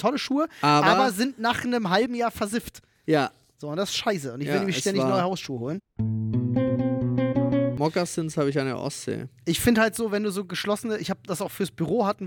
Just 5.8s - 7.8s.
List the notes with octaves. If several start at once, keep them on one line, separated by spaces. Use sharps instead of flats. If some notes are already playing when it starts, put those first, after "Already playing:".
A2
B2
C4
B2
C4
B2
C4
B2 C#4
C#4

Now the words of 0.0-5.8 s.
Tolle Schuhe, aber, Aber- sind nach einem halben Jahr versifft. Ja, So, und das ist scheiße. Und ich Ja, will nämlich ständig neue Hausschuhe holen.